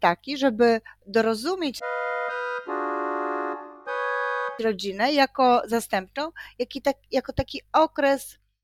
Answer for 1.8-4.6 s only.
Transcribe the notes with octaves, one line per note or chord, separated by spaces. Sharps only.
B4 D#5 F5
B4 D#6 F6 G6
D4 F4 F#4 G#4
B4 C#5 G#5 D#6 G6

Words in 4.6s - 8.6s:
rodzinę jako zastępczą, tak, jako taki okres